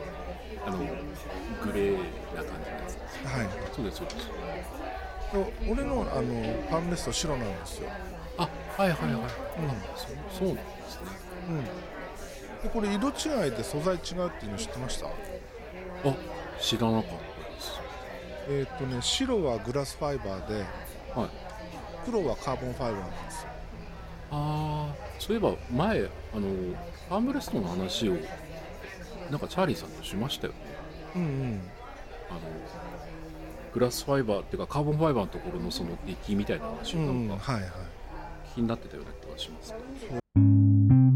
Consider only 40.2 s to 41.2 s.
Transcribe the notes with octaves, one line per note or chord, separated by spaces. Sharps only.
G#2 C#4
C3 C4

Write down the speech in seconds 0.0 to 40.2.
あのグレーそうですそうです。で俺のあのパームレスト白なんですよ。あはいはいはい、うんそそうなんですね。うん。でこれ色違いで素材違うっていうの知ってました？あ知らなかったです。えっ、とね白はグラスファイバーではい。黒はカーボンファイバーなんですよ。ああそういえば前あのアームレストの話をなんかチャーリーさんとしましたよね。うんうん。あのグラスファイバーっていうかカーボンファイバーのところのそのデッキみたいな話をうんはいはい。気になってたような気がしますけど、